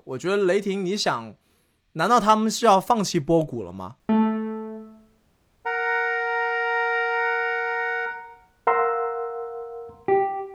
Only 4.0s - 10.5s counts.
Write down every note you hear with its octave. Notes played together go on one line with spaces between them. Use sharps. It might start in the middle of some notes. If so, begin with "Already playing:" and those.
A3
A#4 F#5 A#5
A#4 F5 F#5 A#5 C6 E6
G4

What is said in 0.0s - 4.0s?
我觉得雷霆，你想，难道他们是要放弃波谷了吗？